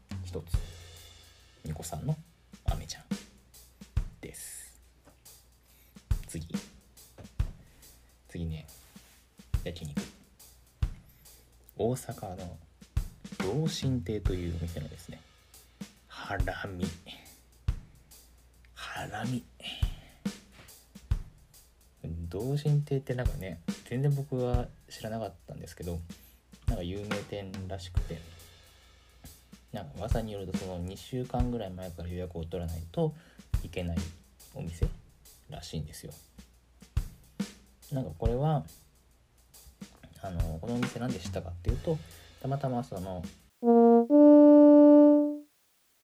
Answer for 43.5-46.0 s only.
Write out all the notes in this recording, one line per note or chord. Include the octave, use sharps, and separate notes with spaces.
A#3
D4